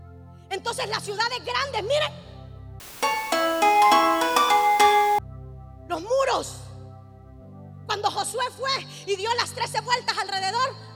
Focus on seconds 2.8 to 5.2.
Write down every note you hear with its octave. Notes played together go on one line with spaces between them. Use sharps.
C#5 A5
E4
G#4
C6
E4 C#6
B4
D6
G#4
G#4 D6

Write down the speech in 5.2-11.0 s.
los muros. Cuando Josué fue y dio las 13 vueltas alrededor,